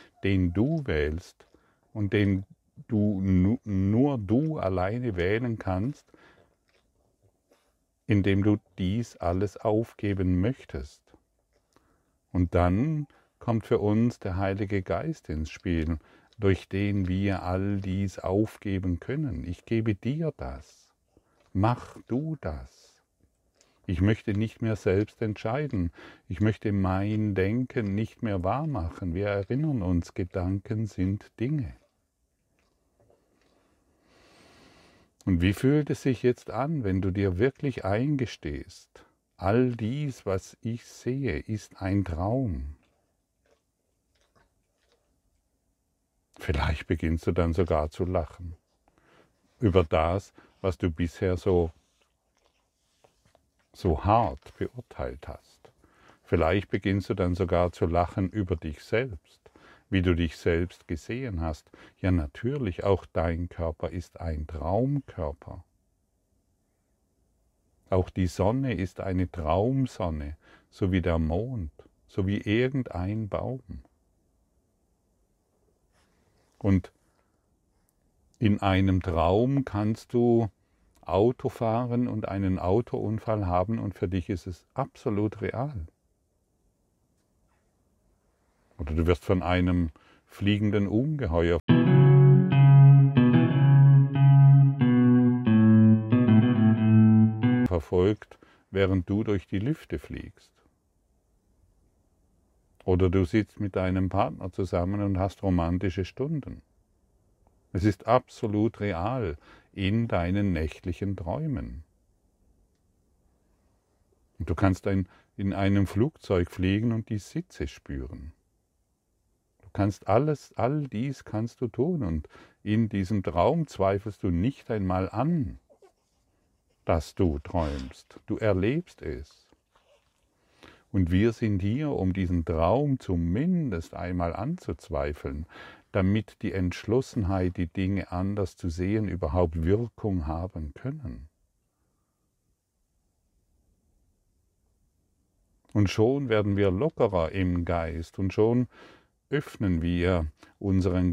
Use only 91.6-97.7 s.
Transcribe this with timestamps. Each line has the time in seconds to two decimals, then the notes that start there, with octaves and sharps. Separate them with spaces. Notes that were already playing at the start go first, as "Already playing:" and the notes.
91.69 B2 E3
91.86 C#3 F#3
92.52 C#3
93.17 B2
93.33 B2 E3
93.50 C#3
94.15 C#3
94.81 B2
95.47 A2
96.12 B2
96.28 A2
96.42 B2
96.56 A2
96.77 A2
97.43 B2